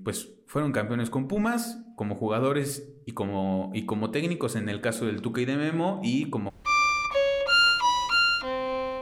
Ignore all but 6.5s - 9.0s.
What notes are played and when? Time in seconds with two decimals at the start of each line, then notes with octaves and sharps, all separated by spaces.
6.66 D6
7.12 C#5
7.48 F6
7.82 B5
8.11 F6
8.43 C4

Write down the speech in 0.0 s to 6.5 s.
pues fueron campeones con Pumas como jugadores y como, y como técnicos en el caso del Tuca y de Memo y como